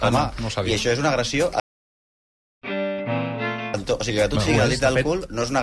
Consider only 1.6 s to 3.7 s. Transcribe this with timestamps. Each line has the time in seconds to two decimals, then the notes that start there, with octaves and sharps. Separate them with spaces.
2.64 G3 D4
3.05 A#2 E3 C4
3.37 A3 F4